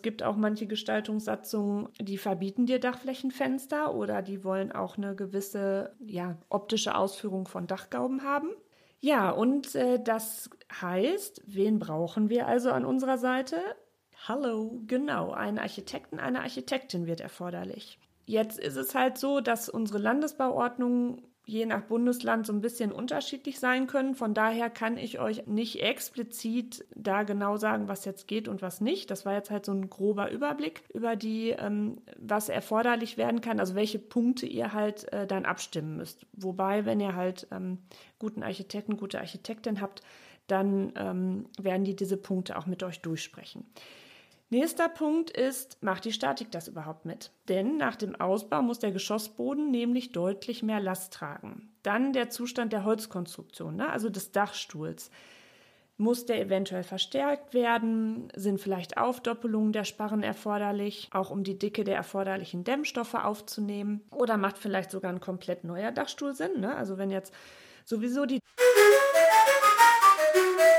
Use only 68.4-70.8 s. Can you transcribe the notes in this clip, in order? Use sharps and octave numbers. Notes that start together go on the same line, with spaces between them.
B4
G#4
C#5
E5
A5
C#5
D#6
A#5
D6
D#5
F#4
E5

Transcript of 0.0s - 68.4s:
gibt auch manche Gestaltungssatzungen, die verbieten dir Dachflächenfenster oder die wollen auch eine gewisse ja, optische Ausführung von Dachgauben haben. Ja, und äh, das heißt, wen brauchen wir also an unserer Seite? Hallo, genau, einen Architekten, eine Architektin wird erforderlich. Jetzt ist es halt so, dass unsere Landesbauordnung je nach Bundesland so ein bisschen unterschiedlich sein können. Von daher kann ich euch nicht explizit da genau sagen, was jetzt geht und was nicht. Das war jetzt halt so ein grober Überblick über die, ähm, was erforderlich werden kann, also welche Punkte ihr halt äh, dann abstimmen müsst. Wobei, wenn ihr halt ähm, guten Architekten, gute Architektin habt, dann ähm, werden die diese Punkte auch mit euch durchsprechen. Nächster Punkt ist, macht die Statik das überhaupt mit? Denn nach dem Ausbau muss der Geschossboden nämlich deutlich mehr Last tragen. Dann der Zustand der Holzkonstruktion, ne? also des Dachstuhls. Muss der eventuell verstärkt werden? Sind vielleicht Aufdoppelungen der Sparren erforderlich, auch um die Dicke der erforderlichen Dämmstoffe aufzunehmen? Oder macht vielleicht sogar ein komplett neuer Dachstuhl Sinn? Ne? Also wenn jetzt sowieso die